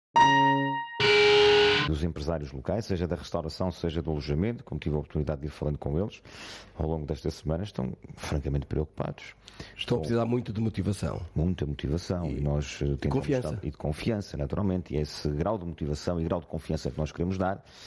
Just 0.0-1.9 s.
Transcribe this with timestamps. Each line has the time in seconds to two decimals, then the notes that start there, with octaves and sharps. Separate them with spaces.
0.16 C#3 A#5
1.01 D3 G#4 A#4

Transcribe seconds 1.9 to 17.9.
os empresários locais, seja da restauração, seja do alojamento, como tive a oportunidade de ir falando com eles ao longo destas semanas, estão francamente preocupados. Estão a precisar muito de motivação. Muita motivação. E, e nós tentamos confiança. Estar, e de confiança, naturalmente. E é esse grau de motivação e grau de confiança que nós queremos dar,